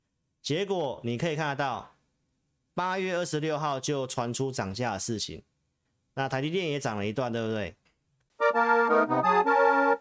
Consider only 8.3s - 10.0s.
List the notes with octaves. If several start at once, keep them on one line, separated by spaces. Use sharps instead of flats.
A#4 D5 A#5 D6
A#3 A#4 A5
A3 B3 D#4 A#4
C3 B3 D#4
F#3 G#4 A5 D#6
C#4 A#4 A5